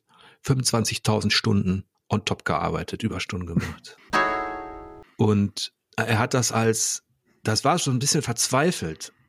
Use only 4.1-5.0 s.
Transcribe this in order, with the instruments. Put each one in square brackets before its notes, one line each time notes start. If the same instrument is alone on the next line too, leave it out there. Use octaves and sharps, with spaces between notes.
[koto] D#4 E4 F#4 G#4 A4 C#5